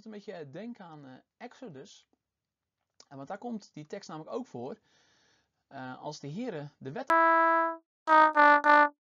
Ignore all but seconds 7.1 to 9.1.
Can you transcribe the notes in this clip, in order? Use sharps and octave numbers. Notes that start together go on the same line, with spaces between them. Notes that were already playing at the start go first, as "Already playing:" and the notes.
Already playing: E4
D#4
D4
D4